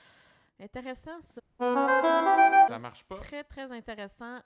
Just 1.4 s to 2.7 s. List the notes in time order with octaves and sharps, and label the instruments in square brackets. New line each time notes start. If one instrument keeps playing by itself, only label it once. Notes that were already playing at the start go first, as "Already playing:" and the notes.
[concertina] B3
C#4
C5
E4
G4
G5
G5